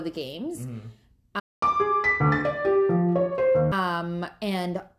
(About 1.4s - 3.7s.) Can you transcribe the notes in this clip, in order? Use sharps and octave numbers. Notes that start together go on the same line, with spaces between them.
D6
G#4
B6
D2
A6
D5
G4
F3
C#5
C5
D#2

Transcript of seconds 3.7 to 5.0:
um, and